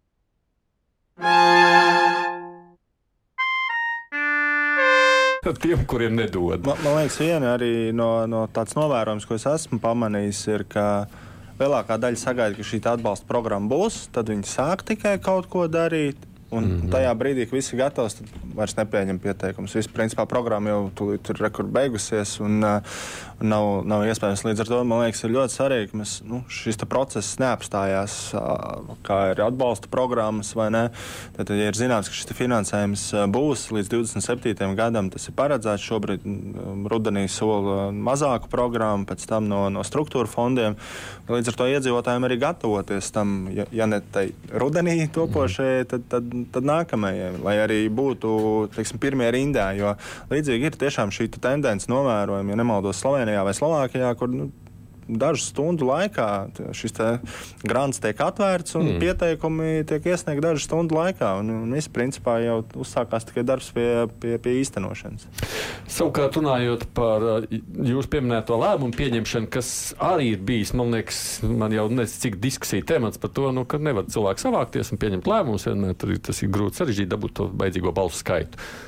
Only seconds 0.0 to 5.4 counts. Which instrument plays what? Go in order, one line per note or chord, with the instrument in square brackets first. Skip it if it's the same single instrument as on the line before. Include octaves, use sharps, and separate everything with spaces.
[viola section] F3 G#5 A5
[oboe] C6
A#5
D4
[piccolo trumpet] C5